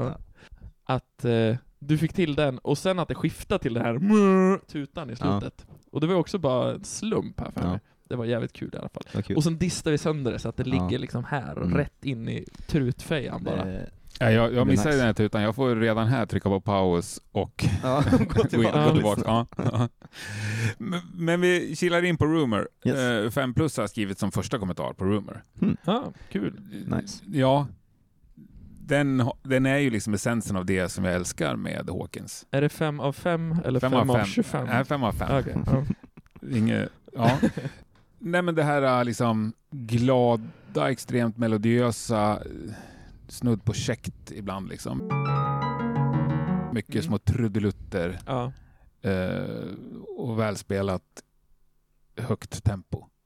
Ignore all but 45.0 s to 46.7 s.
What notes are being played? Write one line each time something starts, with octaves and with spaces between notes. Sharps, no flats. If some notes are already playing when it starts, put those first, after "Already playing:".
Already playing: F#3 A3
C#3 D6
C#2 E6
D#6
C#3
A#3 B5
A#3
C#3
D#2
D#2
F#3